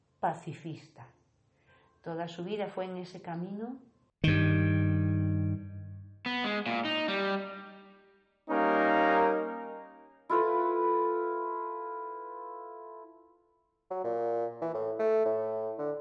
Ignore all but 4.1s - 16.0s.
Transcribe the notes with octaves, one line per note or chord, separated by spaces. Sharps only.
G2 D#3
B3
G#3
A#2
D#4
G3
G3 A#3 C#4 D#4 A#4
E4 F4 A4 B4
F#3
A#2
E3
A2
A3
A2
D3